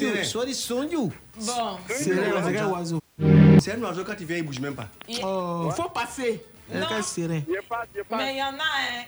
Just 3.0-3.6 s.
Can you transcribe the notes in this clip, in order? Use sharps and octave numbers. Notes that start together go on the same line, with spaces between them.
F#2 D#3 G3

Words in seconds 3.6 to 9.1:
C'est un oiseau quand il vient, il bouge même pas. Il- Oh, faut passer. Non. Serré. Je passe. Mais il y en a un.